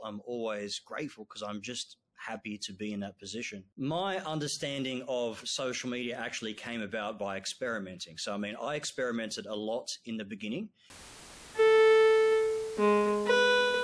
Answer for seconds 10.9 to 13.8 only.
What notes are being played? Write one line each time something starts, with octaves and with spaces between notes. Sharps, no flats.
A4
G#3
B4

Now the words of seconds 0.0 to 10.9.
I'm always grateful because I'm just happy to be in that position. My understanding of social media actually came about by experimenting. So, I mean, I experimented a lot in the beginning.